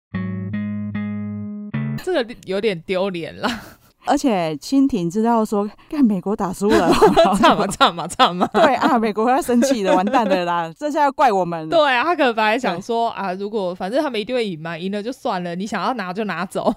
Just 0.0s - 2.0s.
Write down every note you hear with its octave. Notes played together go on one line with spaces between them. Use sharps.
G#2 F#3
G#3
G#3
C#3 A3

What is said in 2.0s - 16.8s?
这个有点丢脸了。而且清廷知道说，看美国打输了，惨嘛惨嘛惨嘛， 对啊，美国要生气了，完蛋了啦， 这下要怪我们了。对啊，他可能本来想说啊，如果反正他们一定会赢嘛，赢了就算了，你想要拿就拿走。